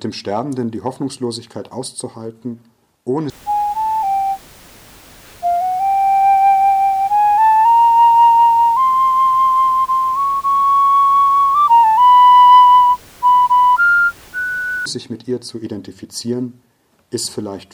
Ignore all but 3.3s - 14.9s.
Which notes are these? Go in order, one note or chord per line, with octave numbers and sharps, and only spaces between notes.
G#5
A5
G5
F5
F#5
G5
G#5
A5
A#5
C6
C6
C#6
C#6
D6
A#5
A5
B5
B5
B5
F6
F#6